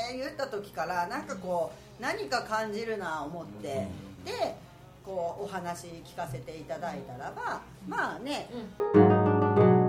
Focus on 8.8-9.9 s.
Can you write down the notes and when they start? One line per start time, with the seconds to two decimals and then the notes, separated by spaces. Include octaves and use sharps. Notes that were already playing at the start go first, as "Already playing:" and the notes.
Already playing: G#4 A#4
8.94 G#2 F#3 F4
9.10 D#4
9.26 D4
9.42 D4
9.56 B2 F#3 G#3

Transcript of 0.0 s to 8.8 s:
言った時からなんかこう何か感じるな思ってでこうお話聞かせていただいたらばまあね、